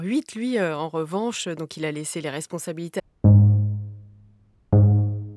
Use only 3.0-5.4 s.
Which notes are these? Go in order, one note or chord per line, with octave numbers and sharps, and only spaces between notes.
G#2
G#2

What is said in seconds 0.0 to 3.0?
VIII, lui, euh, en revanche, donc il a laissé les responsabilités